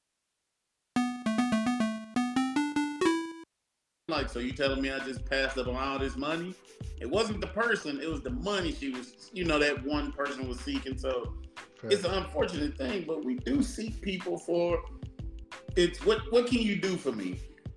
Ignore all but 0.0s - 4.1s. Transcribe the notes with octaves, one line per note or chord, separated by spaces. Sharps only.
B3
A3
B3
A3
B3
A3
B3
C4
D4
D4
F#4
E4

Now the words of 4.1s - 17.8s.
Like, so you telling me I just passed up on all this money? It wasn't the person; it was the money she was, you know, that one person was seeking. So it's an unfortunate thing, but we do seek people for. It's what what can you do for me?